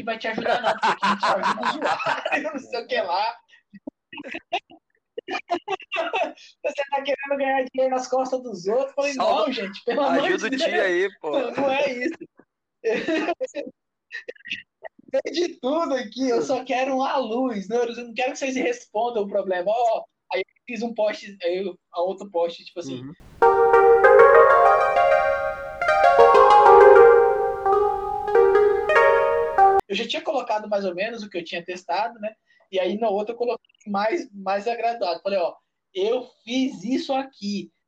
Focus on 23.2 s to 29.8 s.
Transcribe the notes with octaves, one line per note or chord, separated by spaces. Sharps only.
G4 A#4
G4 A#4
G#4 C5
A#4 C#5
C5 D#5
C#5 F5
D#5 G5
D#5 G5
C#5 F5
D#5 G5
F5
D#5 G5
C#5 F5
A#4 C#5
G#4 C5
G#4
G4 A#4
G#4 C5
G4 A#4
G4
G#4
G#4
G4 A#4
G#4
D#5
A#4 C#5
G4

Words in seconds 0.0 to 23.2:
vai te ajudar, não, porque aqui só ajuda o usuário, não sei o que lá. Você tá querendo ganhar dinheiro nas costas dos outros? Eu falei, não, gente, pelo amor de Deus. Ajuda o tio aí, pô. Não, não é isso. tem de tudo aqui, eu só quero uma luz, não, eu não quero que vocês respondam o problema. Ó, aí eu fiz um post, aí a outro post, tipo assim, uhum.